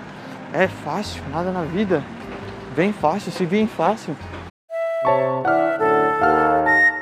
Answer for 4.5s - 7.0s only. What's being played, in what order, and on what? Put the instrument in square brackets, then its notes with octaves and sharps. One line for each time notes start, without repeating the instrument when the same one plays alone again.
[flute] E5
[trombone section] C3 [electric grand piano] C#5 A5 C#6
[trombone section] E3 D4 [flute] E5 [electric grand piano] F#5 F6
[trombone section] F#2 A2 D3 [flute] A4
[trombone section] D#2 [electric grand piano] F5 F#5 F6
[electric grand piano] A5 [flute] A#6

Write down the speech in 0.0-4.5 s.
é fácil, nada na vida vem fácil. Se vem fácil,